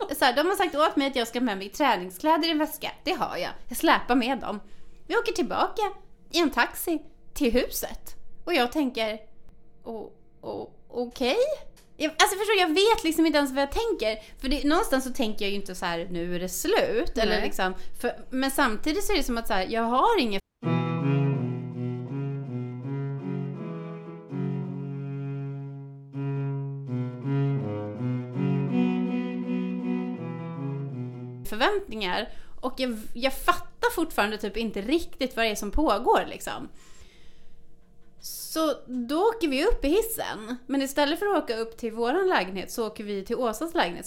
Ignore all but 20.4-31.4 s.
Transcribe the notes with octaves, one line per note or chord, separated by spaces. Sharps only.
B2 E3
C#3
B2
B2
C#3
B2
C#3
C#3 F#3
E3 G#3
C#3 F#3
C#3
C#3
B2
C#3
G#2
B2
C#3 F#3
F#3 B3
F#3 B3
F#3 B3
F#3 B3
B2 E3
C#3
B2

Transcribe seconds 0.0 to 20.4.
Så här, de har sagt åt mig att jag ska med mig träningskläder i en väska. Det har jag. Jag släpar med dem. Vi åker tillbaka i en taxi till huset. Och jag tänker, okej? Jag, alltså förstår du, jag vet liksom inte ens vad jag tänker. För det, någonstans så tänker jag ju inte så här, nu är det slut. Eller liksom, för, men samtidigt så är det som att så här, jag har inga